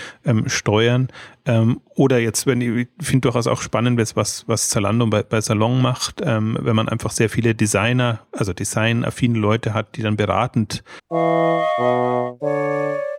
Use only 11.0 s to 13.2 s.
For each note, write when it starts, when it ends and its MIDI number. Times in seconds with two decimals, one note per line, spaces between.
11.12 11.59 52
11.12 12.27 75
11.12 12.27 77
11.12 12.27 85
11.79 12.30 47
12.42 12.95 50
12.42 13.13 73
12.42 13.13 74